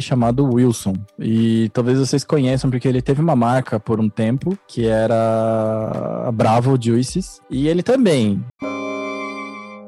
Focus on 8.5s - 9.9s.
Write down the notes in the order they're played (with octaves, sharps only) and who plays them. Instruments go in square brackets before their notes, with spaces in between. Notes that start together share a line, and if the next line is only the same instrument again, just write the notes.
[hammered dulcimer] G#2 G3 [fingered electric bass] C#4 [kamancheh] C6 D6